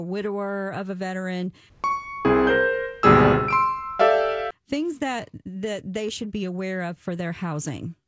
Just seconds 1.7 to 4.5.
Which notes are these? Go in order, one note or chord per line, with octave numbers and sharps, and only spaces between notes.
C#6
C2 C4 E4 G#4
A#4 C5 G6
G#1 D2 B2 G3 G#4 E6
C6 E6 D7
G4 A4 D5 E5 F5